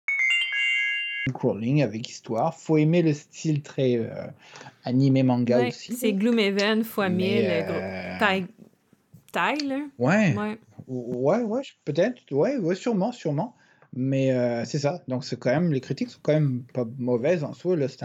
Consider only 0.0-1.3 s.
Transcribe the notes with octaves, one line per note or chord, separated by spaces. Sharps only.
C#7
C7
F7
G7
G#6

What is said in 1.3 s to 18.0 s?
crawling avec histoire. Faut aimer le style très euh, animé manga aussi. C'est Gloomhaven x 1000, euh... taille, taille là. Ouais. Ouais, ouais, ouais peut-être. Ouais, ouais, sûrement, sûrement. Mais euh, c'est ça. Donc, c'est quand même, les critiques sont quand même pas mauvaises en soi. C'est